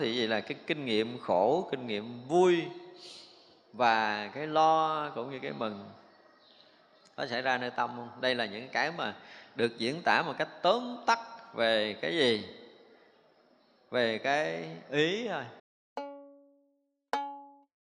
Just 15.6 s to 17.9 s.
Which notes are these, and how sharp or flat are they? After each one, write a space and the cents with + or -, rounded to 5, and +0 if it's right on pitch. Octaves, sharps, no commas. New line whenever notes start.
C#4 +30
C#4 +25